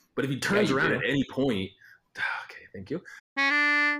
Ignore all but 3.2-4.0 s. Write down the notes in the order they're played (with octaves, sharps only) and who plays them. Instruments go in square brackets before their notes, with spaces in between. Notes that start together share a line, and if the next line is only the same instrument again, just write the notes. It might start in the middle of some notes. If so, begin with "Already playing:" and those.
[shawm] C#4
D4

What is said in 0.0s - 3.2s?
But if he turns you around do. at any point, okay, thank you.